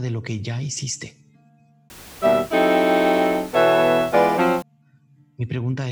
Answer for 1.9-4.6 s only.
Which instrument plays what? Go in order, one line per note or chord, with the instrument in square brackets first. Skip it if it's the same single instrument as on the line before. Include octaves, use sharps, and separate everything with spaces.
[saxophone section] D#2 B2 G3 E5
F#3 C4 D#4 E4 G4 A4
B2 E3 B3 A4 C#5 E5
E3 G#3 B3 F4 D5
F3 F#3 C4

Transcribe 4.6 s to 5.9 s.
Mi pregunta